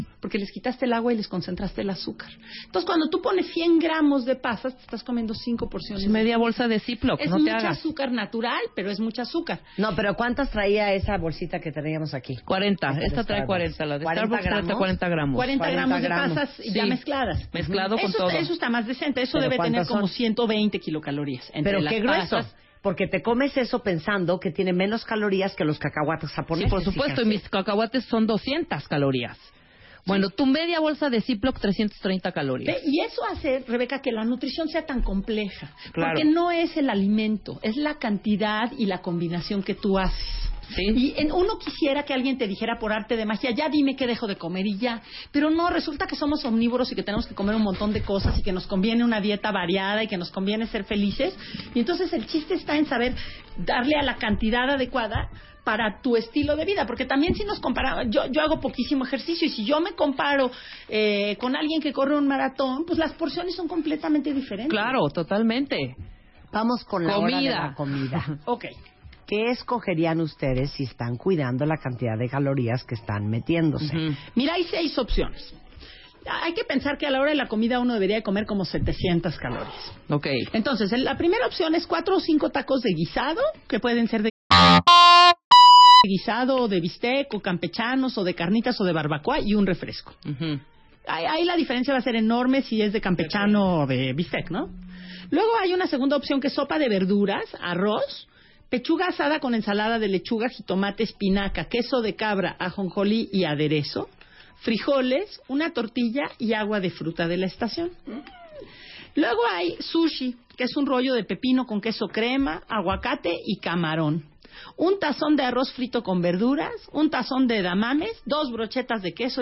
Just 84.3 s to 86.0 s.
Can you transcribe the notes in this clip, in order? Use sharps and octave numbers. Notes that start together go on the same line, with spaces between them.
F2
F4
B5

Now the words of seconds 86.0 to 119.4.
guisado o de bistec o campechanos o de carnitas o de barbacoa y un refresco. Ahí, ahí la diferencia va a ser enorme si es de campechano o de bistec, ¿no? Luego hay una segunda opción que es sopa de verduras, arroz, pechuga asada con ensalada de lechuga, jitomate, espinaca, queso de cabra, ajonjolí y aderezo, frijoles, una tortilla y agua de fruta de la estación. Luego hay sushi, que es un rollo de pepino con queso crema, aguacate y camarón. Un tazón de arroz frito con verduras, un tazón de damames, dos brochetas de queso